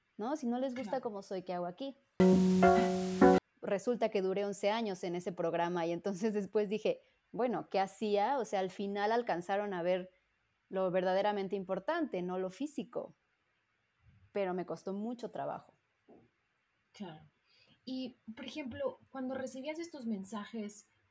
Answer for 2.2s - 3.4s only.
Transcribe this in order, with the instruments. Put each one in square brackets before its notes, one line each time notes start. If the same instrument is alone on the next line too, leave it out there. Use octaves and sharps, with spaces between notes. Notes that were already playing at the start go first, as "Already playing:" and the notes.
Already playing: [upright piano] F#3 [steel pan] B4 F5
[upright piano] F#3
[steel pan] F#4 C#5 F5
[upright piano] F#3
[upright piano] F#3 [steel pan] C#4 F#4 B4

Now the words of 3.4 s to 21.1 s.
Resulta que duré 11 años en ese programa y entonces después dije, bueno, ¿qué hacía? O sea, al final alcanzaron a ver lo verdaderamente importante, no lo físico. Pero me costó mucho trabajo. Claro. Y, por ejemplo, cuando recibías estos mensajes